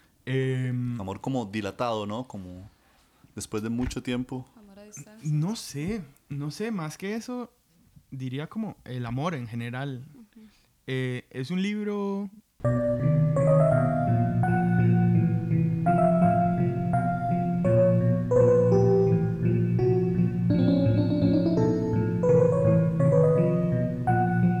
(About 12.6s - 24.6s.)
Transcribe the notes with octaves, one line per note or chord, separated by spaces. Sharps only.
B2 D5
C3 D#3
C3 D#3 C#5
D#5
E5
B2 F5
A#2 F3
A#2 F3 F#5
A#2 F3
A2 E3
C3 E3
C3 F3 F5
E5
A2 F3 F5
C3 F3
B2 F5
C3 F3
A#2 F3 C#5
B2
B4
A#2 F3 C5
B4
A#2 F3 G4
E3
A2
A#2 F3
C3 F3 F#4
A#2 F3
A2 F3 C4 D4
C#4
A2 F3
D4
D4
A2 F3 C#4
D#4
E4
B2 A4
A2 F3
B4
C3 E3 A#4
C5
C#5
A2 E3
C3 D#3 C#5
B4
D#5
C3 F3
B2
A#2 F3 F#5
F3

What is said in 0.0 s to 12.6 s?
Eh, Amor como dilatado, ¿no? Como después de mucho tiempo. Amor a distancia. no sé, no sé, más que eso, diría como el amor en general. Eh, es un libro